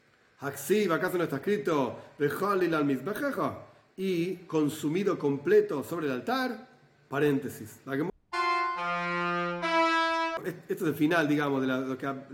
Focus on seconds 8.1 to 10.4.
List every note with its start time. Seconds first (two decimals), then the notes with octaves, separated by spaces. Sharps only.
8.34 F4 F#4 A5 C6
8.77 F3
9.63 E4